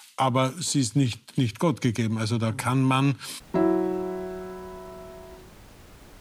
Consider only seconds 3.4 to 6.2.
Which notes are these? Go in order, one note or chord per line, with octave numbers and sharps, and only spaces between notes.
F#3 E4